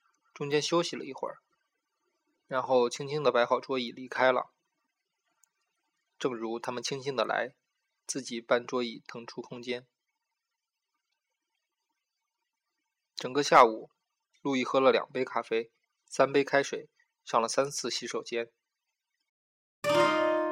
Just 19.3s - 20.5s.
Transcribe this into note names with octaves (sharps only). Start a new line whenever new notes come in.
D5
D#4
F4
D#5